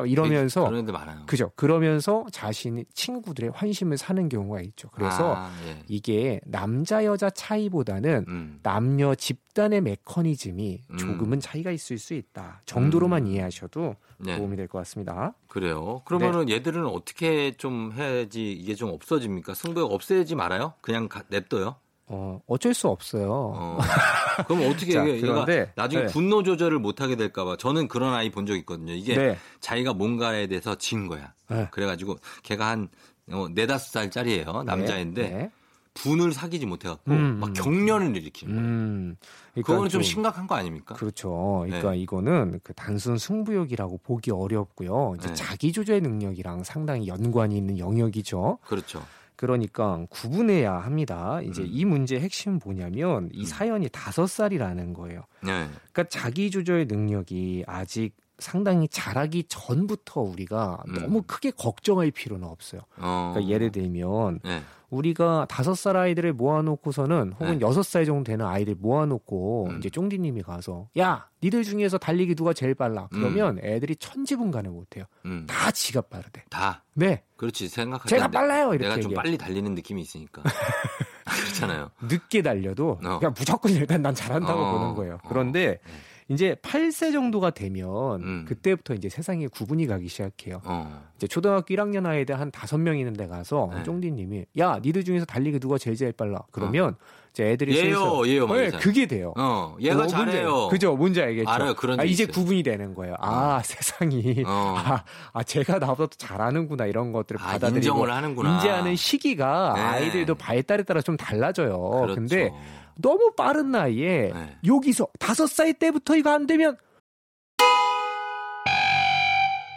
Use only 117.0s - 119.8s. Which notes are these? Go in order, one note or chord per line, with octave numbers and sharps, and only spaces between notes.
G#4 B4
G5 G#5